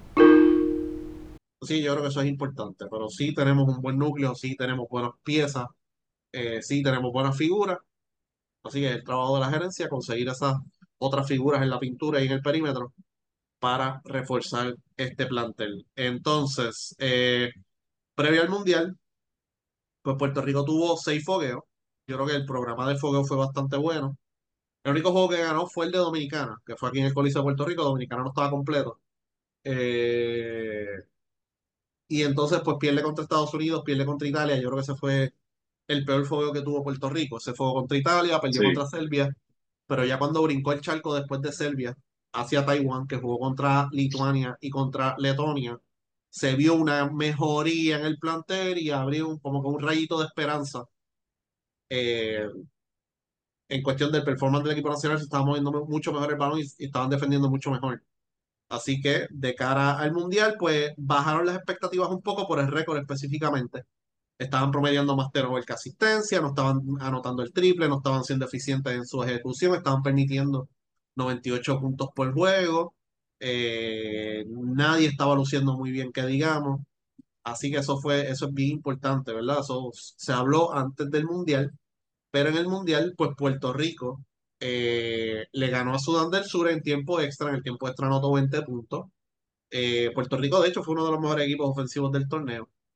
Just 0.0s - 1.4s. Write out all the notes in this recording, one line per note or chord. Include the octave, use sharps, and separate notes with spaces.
D#4 F4 A#4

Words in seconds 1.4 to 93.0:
Sí, yo creo que eso es importante, pero sí tenemos un buen núcleo, sí tenemos buenas piezas, eh, sí tenemos buenas figuras, así que el trabajo de la gerencia conseguir esas otras figuras en la pintura y en el perímetro para reforzar este plantel. Entonces, eh, previo al Mundial, pues Puerto Rico tuvo seis fogueos. Yo creo que el programa de fogueo fue bastante bueno. El único juego que ganó fue el de Dominicana, que fue aquí en el Coliseo de Puerto Rico. Dominicana no estaba completo. Eh, y entonces, pues pierde contra Estados Unidos, pierde contra Italia. Yo creo que ese fue el peor fuego que tuvo Puerto Rico. Ese fue contra Italia, perdió sí, contra Serbia, pero ya cuando brincó el charco después de Serbia hacia Taiwán, que jugó contra Lituania y contra Letonia, se vio una mejoría en el plantel y abrió un- como que un rayito de esperanza eh, en cuestión del performance del equipo nacional. Se estaba moviendo mucho mejor el balón y, y estaban defendiendo mucho mejor. Así que de cara al Mundial, pues bajaron las expectativas un poco por el récord específicamente estaban promediando más turnover que asistencia, no estaban anotando el triple, no estaban siendo eficientes en su ejecución, estaban permitiendo 98 puntos por juego, eh, nadie estaba luciendo muy bien, que digamos, así que eso fue, eso es bien importante, ¿verdad? Eso se habló antes del Mundial, pero en el Mundial, pues Puerto Rico eh, le ganó a Sudán del Sur en tiempo extra, en el tiempo extra anotó 20 puntos, eh, Puerto Rico, de hecho, fue uno de los mejores equipos ofensivos del torneo.